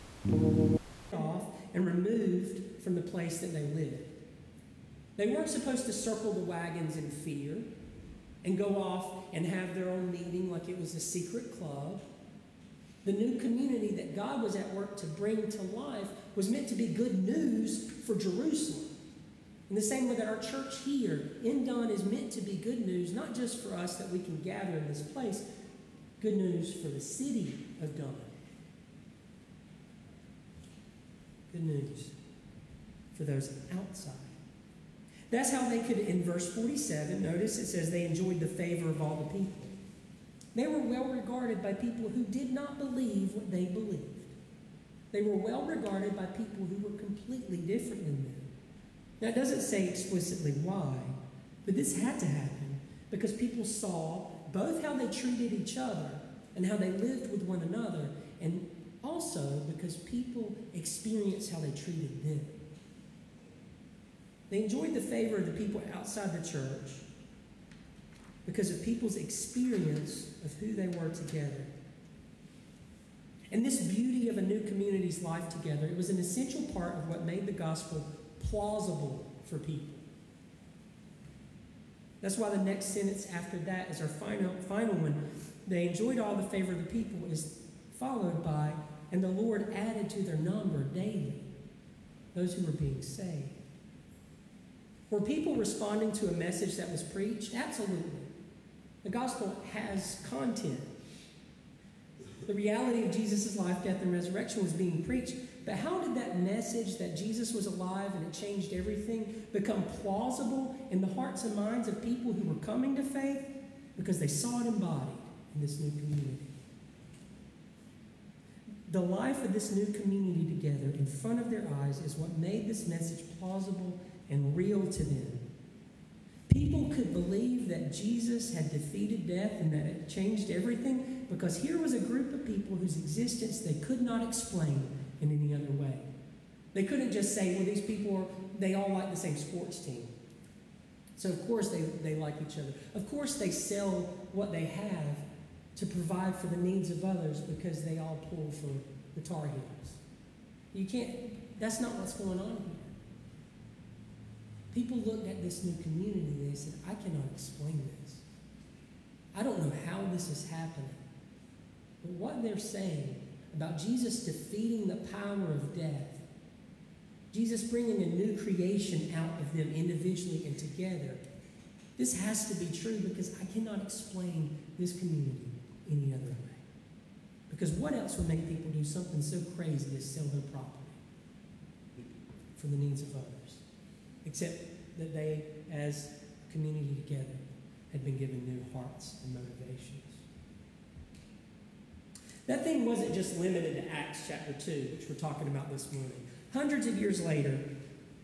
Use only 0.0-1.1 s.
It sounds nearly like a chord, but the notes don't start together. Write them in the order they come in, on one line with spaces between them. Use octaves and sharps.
G2 A#2 D#3